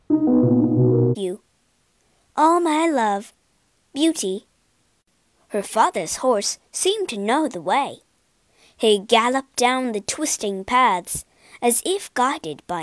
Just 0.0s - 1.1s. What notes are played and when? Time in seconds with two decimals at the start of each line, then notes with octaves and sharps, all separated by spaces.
0.10 D#4
0.27 B3
0.42 A#2
0.59 D#4
0.76 B2
0.92 A#4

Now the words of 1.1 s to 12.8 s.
you. All my love, Beauty. Her father's horse seemed to know the way. He galloped down the twisting paths as if guided by